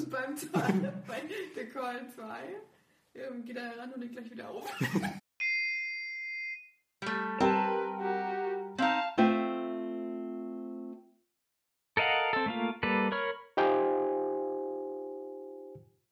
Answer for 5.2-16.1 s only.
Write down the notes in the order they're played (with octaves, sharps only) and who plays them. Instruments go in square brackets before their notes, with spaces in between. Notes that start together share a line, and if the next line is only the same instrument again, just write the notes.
[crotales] C7 D#7
[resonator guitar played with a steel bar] G3 A3
[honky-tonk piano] G3 A#4 G5 [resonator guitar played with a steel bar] C4 A5 [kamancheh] B4
[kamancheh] F#4 G4
[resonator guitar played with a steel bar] C4 D#4 [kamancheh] F5 A5
[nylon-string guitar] A3 C4 F4 C5 E5
[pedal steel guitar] A4 A#4 D#5 F5 F#5
C4 A4
A3 A#3 F4
G3 A#3 A4 B4
A#4 C#5 B5 C#6 F6
[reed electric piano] D#4 F4 G4 C5 G5 G#5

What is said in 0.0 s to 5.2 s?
Und beim zwei, bei The Call 2 ähm, geht er heran und legt gleich wieder auf.